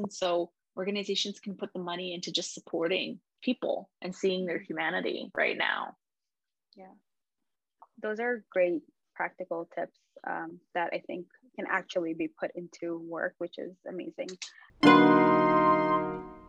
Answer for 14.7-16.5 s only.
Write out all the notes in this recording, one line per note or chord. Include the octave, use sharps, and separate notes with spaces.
D3 F#3 A#3 D4 D#4 B4 C6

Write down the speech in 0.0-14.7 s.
And so organizations can put the money into just supporting people and seeing their humanity right now. Yeah. Those are great practical tips um, that I think can actually be put into work, which is amazing.